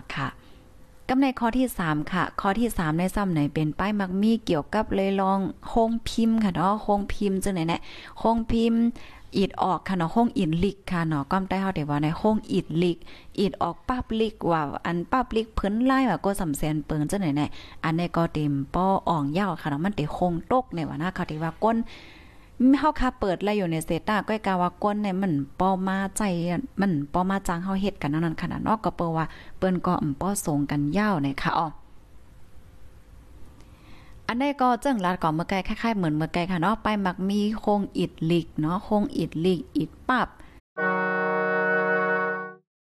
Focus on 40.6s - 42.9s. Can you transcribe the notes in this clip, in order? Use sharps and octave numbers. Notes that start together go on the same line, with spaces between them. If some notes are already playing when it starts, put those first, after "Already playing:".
D#3 F#3 F#4